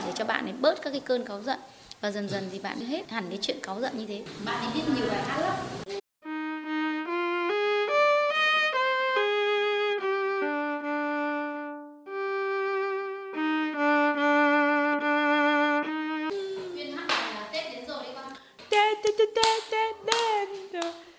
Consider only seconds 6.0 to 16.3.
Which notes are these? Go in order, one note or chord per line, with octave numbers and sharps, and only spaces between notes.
D#4
D#4
F4
G#4
D5
D#5
C5
G#4
G4
D4
D4
G4
D#4
D4
D4
D4
D#4